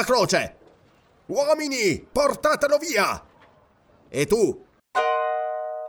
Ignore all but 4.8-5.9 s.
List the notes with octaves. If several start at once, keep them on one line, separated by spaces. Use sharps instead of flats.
A#4 D#5 F#5 C6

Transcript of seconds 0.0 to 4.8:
croce? Uomini, portatelo via! E tu,